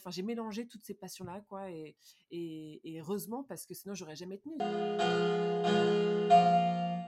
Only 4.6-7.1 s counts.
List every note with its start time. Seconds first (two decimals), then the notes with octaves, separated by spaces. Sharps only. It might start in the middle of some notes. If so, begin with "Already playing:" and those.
Already playing: F3 G#3 B3 F4
4.99 F3 G#3 B3 F4
5.64 F3 G#3 B3 F4
6.30 F3 A#3 F4